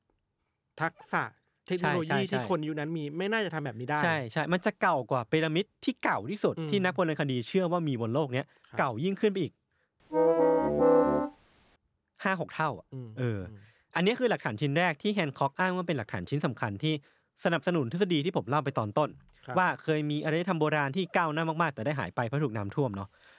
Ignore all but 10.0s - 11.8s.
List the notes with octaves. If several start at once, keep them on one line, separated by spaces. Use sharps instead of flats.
E3 D#4
E4
E3 C#4 D#4
D2
E3 C4 D4
D2